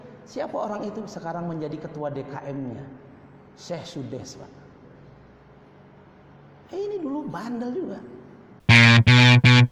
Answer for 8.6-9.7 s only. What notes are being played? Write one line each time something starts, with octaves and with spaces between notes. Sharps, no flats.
A#2
B2
B2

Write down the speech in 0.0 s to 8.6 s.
siapa orang itu sekarang menjadi ketua DKM-nya? Syekh Sudes, Pak. Eh, ini dulu bandel juga.